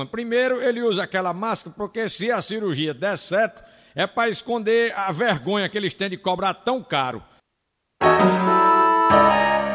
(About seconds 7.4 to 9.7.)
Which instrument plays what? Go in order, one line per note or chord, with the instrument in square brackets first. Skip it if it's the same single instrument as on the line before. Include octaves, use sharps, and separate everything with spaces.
[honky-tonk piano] E2 F#4 D#5 [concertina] A4 C#5 G#5
[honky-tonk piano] F#3 G3 [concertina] A#4 D#5
[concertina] E4 A4
[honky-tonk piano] C#2 D5 D#5
[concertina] G#5 A#5